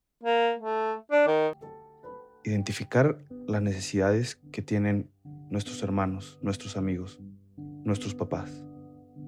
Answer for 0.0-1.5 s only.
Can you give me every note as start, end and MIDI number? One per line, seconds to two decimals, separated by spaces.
0.23 0.52 58
0.59 0.93 57
1.12 1.22 62
1.27 1.47 51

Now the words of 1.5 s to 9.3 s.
Identificar las necesidades que tienen nuestros hermanos, nuestros amigos, nuestros papás.